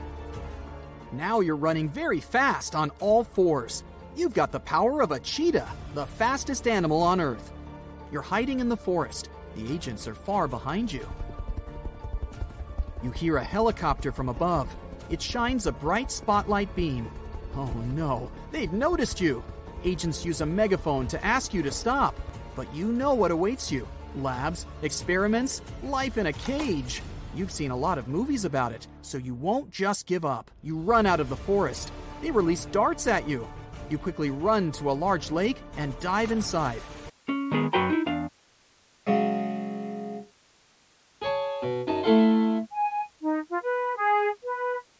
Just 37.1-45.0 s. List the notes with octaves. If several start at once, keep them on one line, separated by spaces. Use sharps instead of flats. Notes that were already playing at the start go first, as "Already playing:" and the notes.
C#4
D#3 G#3 B3 G#4
F#2 F#3 F#4 B4 G5 A#5
D#4 E4
E2 D4 F5
C#3 F#3 G#3
G#4 C#5 A5
B2
F#2 D#4 A5
A3 E4 A4 F5 F#5 C6
G#5
D#4
F4
B4
G#4
B4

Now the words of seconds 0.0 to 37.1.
Now you're running very fast on all fours. You've got the power of a cheetah, the fastest animal on Earth. You're hiding in the forest. The agents are far behind you. You hear a helicopter from above. It shines a bright spotlight beam. Oh no, they've noticed you. Agents use a megaphone to ask you to stop, but you know what awaits you labs, experiments, life in a cage. You've seen a lot of movies about it, so you won't just give up. You run out of the forest. They release darts at you. You quickly run to a large lake and dive inside.